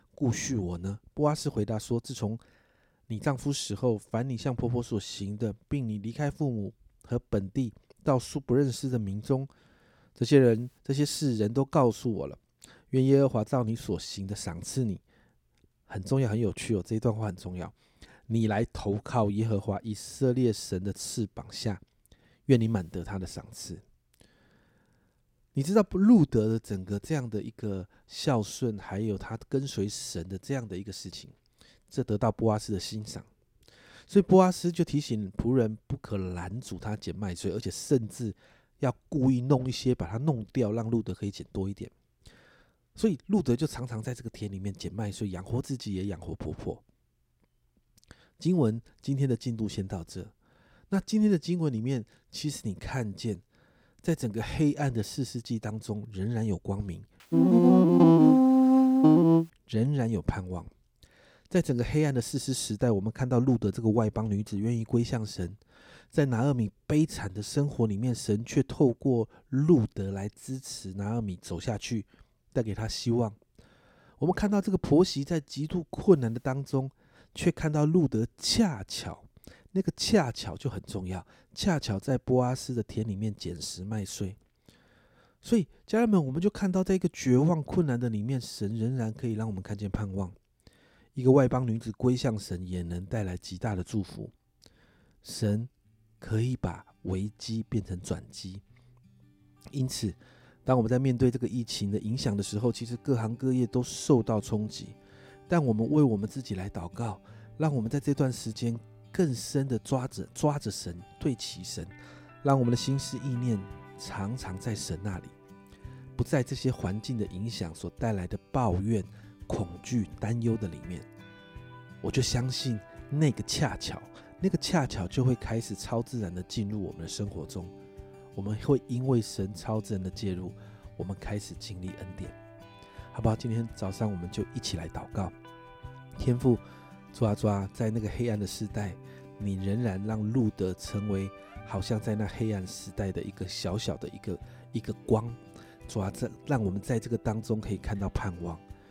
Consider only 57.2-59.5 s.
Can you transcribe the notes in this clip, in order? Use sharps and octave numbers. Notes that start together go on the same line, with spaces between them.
E3 C4
F#3
F3 A#3
B3
F#3
E3
F3 C4
F3
E3
D#3 C4
D#3
F3
E3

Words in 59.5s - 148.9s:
仍然有盼望。在整个黑暗的四世时代，我们看到路德这个外邦女子愿意归向神。在拿尔米悲惨的生活里面，神却透过路德来支持拿尔米走下去，带给他希望。我们看到这个婆媳在极度困难的当中，却看到路德恰巧，那个恰巧就很重要，恰巧在波阿斯的田里面捡拾麦穗。所以，家人们，我们就看到，在一个绝望困难的里面，神仍然可以让我们看见盼望。一个外邦女子归向神，也能带来极大的祝福。神可以把危机变成转机。因此，当我们在面对这个疫情的影响的时候，其实各行各业都受到冲击。但我们为我们自己来祷告，让我们在这段时间更深的抓着抓着神，对齐神，让我们的心思意念。常常在神那里，不在这些环境的影响所带来的抱怨、恐惧、担忧的里面，我就相信那个恰巧，那个恰巧就会开始超自然的进入我们的生活中。我们会因为神超自然的介入，我们开始经历恩典，好不好？今天早上我们就一起来祷告，天父抓抓，在那个黑暗的时代，你仍然让路德成为。好像在那黑暗时代的一个小小的一个一个光，主啊，这让我们在这个当中可以看到盼望，